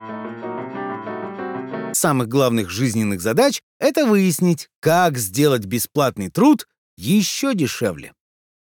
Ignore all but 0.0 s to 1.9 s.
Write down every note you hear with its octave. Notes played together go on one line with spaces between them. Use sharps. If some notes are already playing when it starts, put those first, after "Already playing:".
Already playing: A2
A3 D#4
A#2
F#3 A#3 D#4 F#4
C3
G3 D4 G4
A2
A3 D#4 F#4
G3
C4 F#4
C3
D#3 F#3 A3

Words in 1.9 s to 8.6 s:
самых главных жизненных задач— это выяснить, как сделать бесплатный труд еще дешевле.